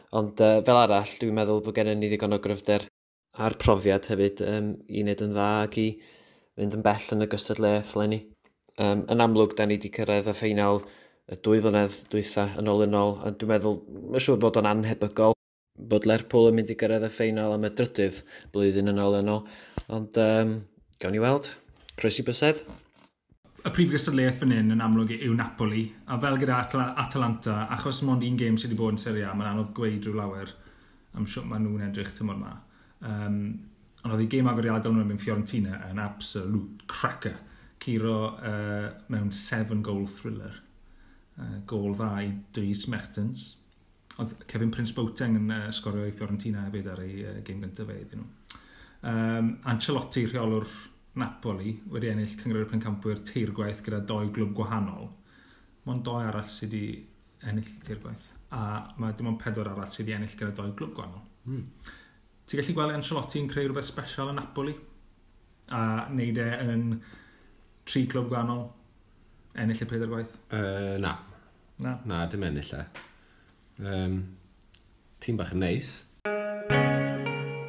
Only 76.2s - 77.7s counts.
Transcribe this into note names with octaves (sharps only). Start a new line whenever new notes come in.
G#3
C#3 G#3 B3 C#4
A#4